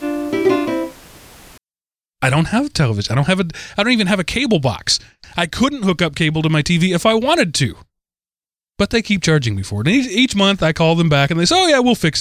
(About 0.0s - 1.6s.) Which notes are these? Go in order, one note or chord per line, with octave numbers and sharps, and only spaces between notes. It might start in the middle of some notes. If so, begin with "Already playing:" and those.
Already playing: D4 F4
E4 G4
G4
D4 F4
C4 E4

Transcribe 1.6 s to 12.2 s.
I don't have television. I don't have a. I don't even have a cable box. I couldn't hook up cable to my TV if I wanted to, but they keep charging me for it. And each, each month I call them back and they say, "Oh yeah, we'll fix